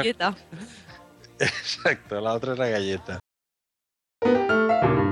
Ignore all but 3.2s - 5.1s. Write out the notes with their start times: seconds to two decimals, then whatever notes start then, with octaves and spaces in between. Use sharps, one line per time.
4.22 B3 A#4
4.35 G4
4.49 A3 F6
4.69 E5 F5
4.82 D#2 A#2 C#3
4.97 G2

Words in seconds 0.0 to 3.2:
galleta. Exacto, la otra es la galleta.